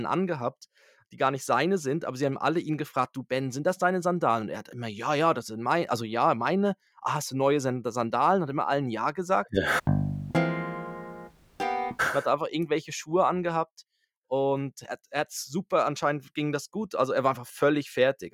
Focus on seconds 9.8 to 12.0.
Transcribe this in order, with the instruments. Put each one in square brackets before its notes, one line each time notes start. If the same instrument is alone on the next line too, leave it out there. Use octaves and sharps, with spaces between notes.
[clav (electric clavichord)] G1
[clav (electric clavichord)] E3 C4 G#5 [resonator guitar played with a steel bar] F3 G#3 A#3
[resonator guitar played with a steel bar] A#3 B3 G4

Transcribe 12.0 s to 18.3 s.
hat einfach irgendwelche Schuhe angehabt und er, er hat super, anscheinend ging das gut, also er war einfach völlig fertig,